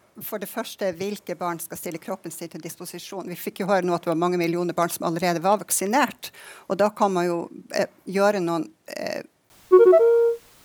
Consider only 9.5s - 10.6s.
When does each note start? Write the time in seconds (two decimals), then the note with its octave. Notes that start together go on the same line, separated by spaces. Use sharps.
9.72 F#4
9.79 A#4
9.86 F#4
9.92 E5
9.99 A#4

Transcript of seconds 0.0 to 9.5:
For det første, hvilke barn skal stille kroppen sin til disposisjon. Vi fikk jo høre nå at det var mange millioner barn som allerede var vaksinert. Og da kan man jo eh, gjøre noen eh,